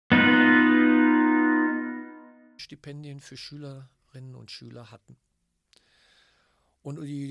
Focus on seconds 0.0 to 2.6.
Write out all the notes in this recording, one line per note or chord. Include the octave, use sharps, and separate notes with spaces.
B3 D#4 F4 B4